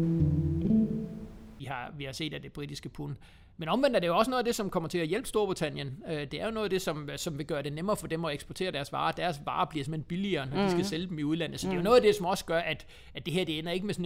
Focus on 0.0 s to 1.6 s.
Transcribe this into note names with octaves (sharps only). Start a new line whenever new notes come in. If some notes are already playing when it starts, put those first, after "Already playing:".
Already playing: E3
E2 D3
G3
A3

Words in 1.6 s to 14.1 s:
vi, har, vi har set af det britiske pund. Men omvendt er det jo også noget af det, som kommer til at hjælpe Storbritannien. Øh, det er jo noget af det, som, som vil gøre det nemmere for dem at eksportere deres varer. Deres varer bliver simpelthen billigere, når mm. de skal mhm. sælge dem i udlandet. Så mm. det er jo mhm. noget af det, som også gør, at, at det her det ender ikke med sådan